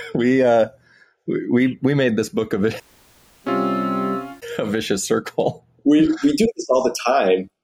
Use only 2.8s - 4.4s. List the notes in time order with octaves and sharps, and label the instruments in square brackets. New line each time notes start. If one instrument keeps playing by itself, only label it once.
[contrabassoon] C3 [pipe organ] G3 [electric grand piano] C#4 F4 [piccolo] E6